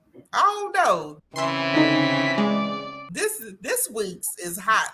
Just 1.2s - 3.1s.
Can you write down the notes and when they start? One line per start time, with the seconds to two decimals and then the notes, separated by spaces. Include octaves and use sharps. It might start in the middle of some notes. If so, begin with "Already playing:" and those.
1.36 C#3 E3 C4 E5 C6
1.74 D3 D#4 B6
2.38 G#3 D5